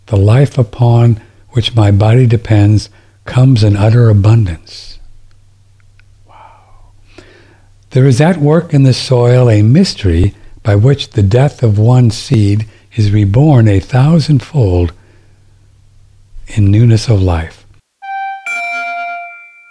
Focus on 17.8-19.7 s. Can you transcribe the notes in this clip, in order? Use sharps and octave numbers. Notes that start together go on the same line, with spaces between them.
G5
F5 F6 D7